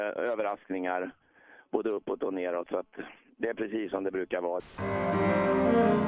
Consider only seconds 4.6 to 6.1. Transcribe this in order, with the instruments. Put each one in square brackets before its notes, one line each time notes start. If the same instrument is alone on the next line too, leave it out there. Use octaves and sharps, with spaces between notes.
[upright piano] G#1 [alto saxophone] G3
[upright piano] F3
[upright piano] G#2 [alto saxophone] G3
[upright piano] C4
[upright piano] F2 [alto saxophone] G3
[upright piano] F3 [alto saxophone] A#3
[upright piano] D3 [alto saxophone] G#3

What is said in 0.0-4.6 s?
överraskningar både uppåt och neråt. Så att det är precis som det brukar vara.